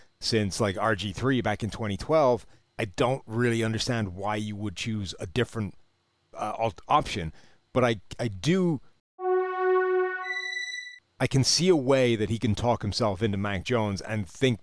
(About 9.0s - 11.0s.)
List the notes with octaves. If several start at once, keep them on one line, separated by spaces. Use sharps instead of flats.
F#4
B6